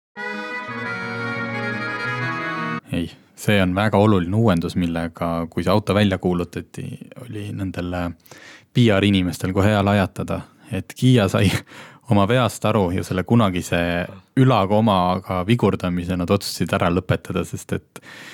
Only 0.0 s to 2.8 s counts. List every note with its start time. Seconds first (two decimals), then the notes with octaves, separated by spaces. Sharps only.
0.17 G#3 B4
0.34 D#4
0.51 B3
0.62 D#5
0.68 A#2 C#5
0.77 B4
0.85 F#3 A#4
1.02 A#2
1.19 C#4
1.36 A#2
1.53 G#3 G#4
1.62 A#4
1.71 D#4 G#4
1.80 A#4
1.88 B3 G#4
1.98 A#4
2.04 B2 G#4
2.21 E3 F#4
2.31 G#4
2.38 D#4 F#4
2.55 A#3